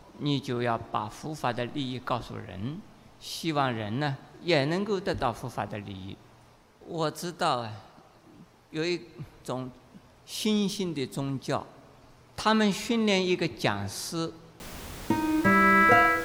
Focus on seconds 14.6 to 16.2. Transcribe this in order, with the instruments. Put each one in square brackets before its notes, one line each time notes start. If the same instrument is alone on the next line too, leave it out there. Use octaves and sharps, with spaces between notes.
[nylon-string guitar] D#4
[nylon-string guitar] G3 [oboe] E4
[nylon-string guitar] B4 F5